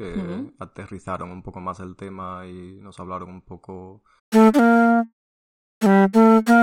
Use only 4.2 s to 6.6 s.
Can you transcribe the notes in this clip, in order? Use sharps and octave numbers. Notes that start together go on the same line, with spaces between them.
A3
D4
A#3
A3
G3
A3
A#3